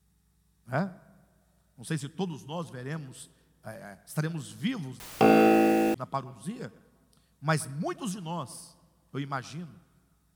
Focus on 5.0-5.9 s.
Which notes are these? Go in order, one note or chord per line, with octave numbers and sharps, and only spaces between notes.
A1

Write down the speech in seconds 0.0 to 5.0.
É? Não sei se todos nós veremos, é, é estaremos vivos